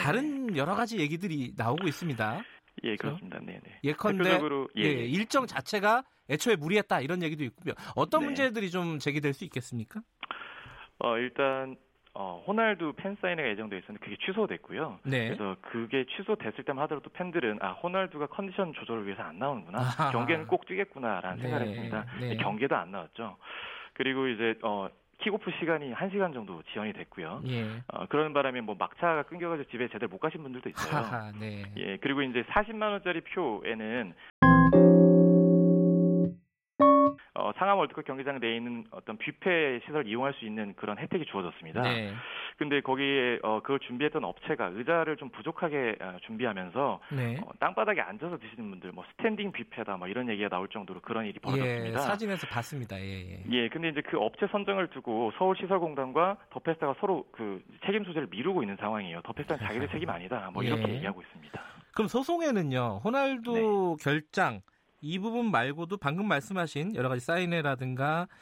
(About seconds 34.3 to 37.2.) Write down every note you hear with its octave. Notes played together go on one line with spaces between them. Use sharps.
A#1 E3 C4 C6 G#6
F3 C#4 D#4 G4 C#5
C#4 D5 C#6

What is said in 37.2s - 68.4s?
어, 상암 월드컵 경기장 내에 있는 어떤 뷔페 시설 이용할 수 있는 그런 혜택이 주어졌습니다. 네. 근데 거기에 어, 그걸 준비했던 업체가 의자를 좀 부족하게 어, 준비하면서 네. 어, 땅바닥에 앉아서 드시는 분들 뭐 스탠딩 뷔페다 뭐 이런 얘기가 나올 정도로 그런 일이 예, 벌어졌습니다. 사진에서 봤습니다. 예, 예. 예, 근데 이제 그 업체 선정을 두고 서울시설공단과 더페스타가 서로 그 책임 소재를 미루고 있는 상황이에요. 더페스타는 자기들 책임 아니다. 뭐 이렇게 예. 얘기하고 있습니다. 그럼 소송에는요, 호날두 결장 이 부분 말고도 방금 말씀하신 여러 가지 사인회라든가